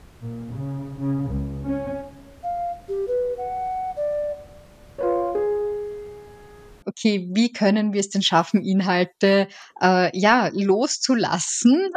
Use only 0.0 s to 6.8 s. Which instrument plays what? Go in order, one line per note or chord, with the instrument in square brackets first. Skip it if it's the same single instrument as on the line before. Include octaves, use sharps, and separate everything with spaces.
[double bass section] A#2
C#3
C#3
C#2
C#4
[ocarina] F5
G4
B4
F#5
D5
[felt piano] F4 B4 C#5
G#4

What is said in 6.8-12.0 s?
okay, wie können wir es denn schaffen, Inhalte äh, ja loszulassen,